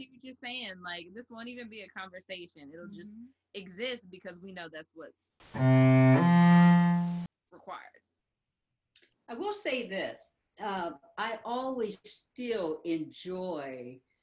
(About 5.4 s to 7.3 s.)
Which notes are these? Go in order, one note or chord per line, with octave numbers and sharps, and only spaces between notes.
C3
F3